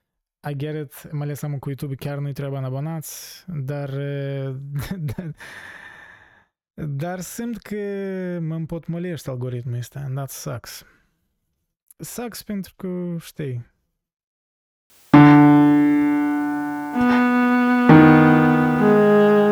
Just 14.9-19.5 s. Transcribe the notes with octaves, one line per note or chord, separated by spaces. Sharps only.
D3
B3
D#3
G#3